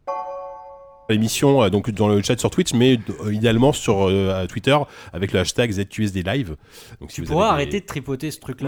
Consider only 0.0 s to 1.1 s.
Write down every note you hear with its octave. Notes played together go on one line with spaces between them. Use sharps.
C#5 F#5 A5 C#6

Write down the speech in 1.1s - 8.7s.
l'émission euh, donc dans le chat sur Twitch, mais euh, idéalement sur euh, Twitter avec le hashtag ZQSD Live. Donc, si Tu vous pourras des- arrêter de tripoter ce truc-là.